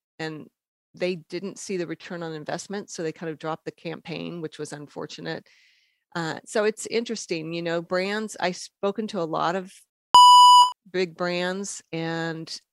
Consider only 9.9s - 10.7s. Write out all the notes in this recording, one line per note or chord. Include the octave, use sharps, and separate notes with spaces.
B5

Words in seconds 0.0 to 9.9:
and they didn't see the return on investment, so they kind of dropped the campaign, which was unfortunate. Uh, so it's interesting, you know, brands. I've spoken to a lot of